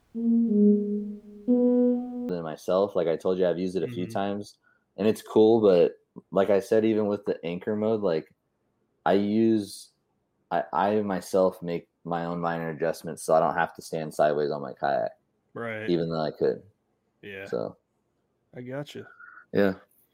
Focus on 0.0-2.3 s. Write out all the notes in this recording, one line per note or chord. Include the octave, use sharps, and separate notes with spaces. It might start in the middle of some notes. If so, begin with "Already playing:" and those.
A#3
G#3
B3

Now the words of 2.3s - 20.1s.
than myself like i told you i've used it a few Mhm. times and it's cool but like i said even with the anchor mode like I use I, I myself make my own minor adjustments so I don't have to stand sideways on my kayak, Right. even though I could. yeah, So I got you. yeah.